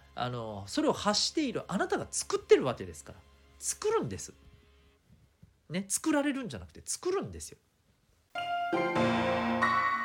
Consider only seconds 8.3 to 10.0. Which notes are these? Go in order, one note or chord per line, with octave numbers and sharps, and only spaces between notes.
F5 F7
F3 G5 C6 C7
A#1 F2 A#2
C#6 D6 E6 F#6 A#6 B6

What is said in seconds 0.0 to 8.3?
あのそれを発しているあなたが作ってるわけですから作るんです。ね作られるんじゃなくて作るんですよ。